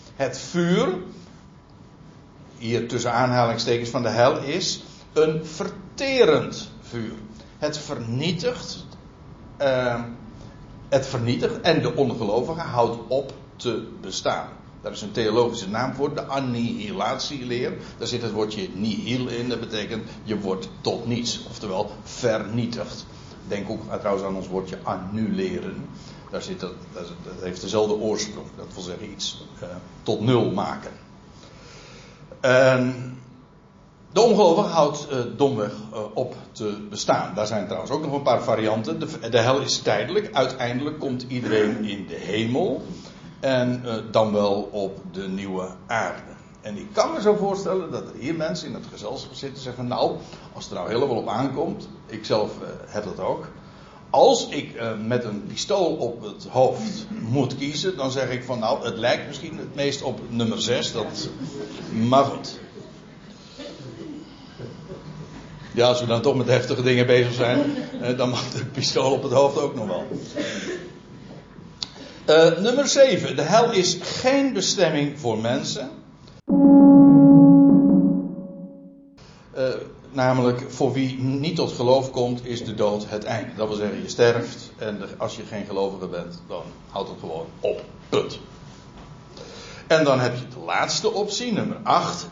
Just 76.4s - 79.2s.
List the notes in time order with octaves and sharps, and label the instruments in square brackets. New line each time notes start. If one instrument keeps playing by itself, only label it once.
[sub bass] F3 [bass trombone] C#4
[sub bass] F#3
F3
D#3
D#3
D#3
F3
F#3
F3